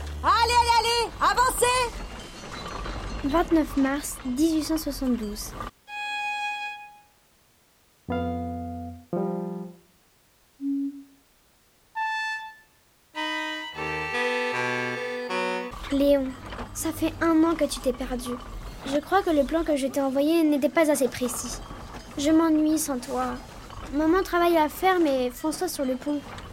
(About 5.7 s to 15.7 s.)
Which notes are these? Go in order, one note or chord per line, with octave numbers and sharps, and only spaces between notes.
G#5
F2 B3 F5
F3 G3
C#4
A5
D#4 B5
D#2 G4 A4
B3
B2
B3
F#3 B3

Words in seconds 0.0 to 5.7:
Allez, allez, allez Avancez 29 mars 1872.